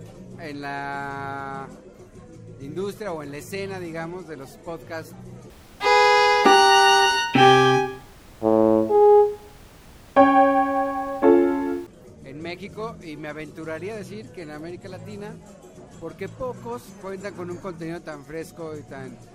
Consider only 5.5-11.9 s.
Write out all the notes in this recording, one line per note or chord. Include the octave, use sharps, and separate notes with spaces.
G#4 B4
G4 A#5 F#6
C3 G4 G5 G#5
A2
G#4
C#4 C#5 G5
C#4 F4 A4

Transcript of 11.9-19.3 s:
en México y me aventuraría a decir que en América Latina porque pocos cuentan con un contenido tan fresco y tan